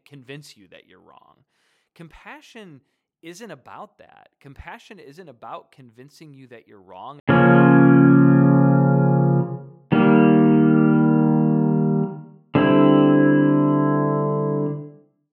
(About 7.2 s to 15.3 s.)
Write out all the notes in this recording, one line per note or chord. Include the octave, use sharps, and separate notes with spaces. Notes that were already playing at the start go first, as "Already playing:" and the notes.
C#3 F3 A#3 C#4
D#3 G3 A#3
D3 G3 C4 E4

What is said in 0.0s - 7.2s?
convince you that you're wrong. Compassion isn't about that. Compassion isn't about convincing you that you're wrong